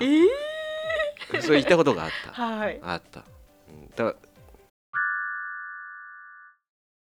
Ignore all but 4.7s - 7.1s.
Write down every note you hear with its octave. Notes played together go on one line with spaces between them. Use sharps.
D6 F6 F#6 G#6 A6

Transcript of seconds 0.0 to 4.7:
えー、そう言ったことがあった。はい。あった、うん、だから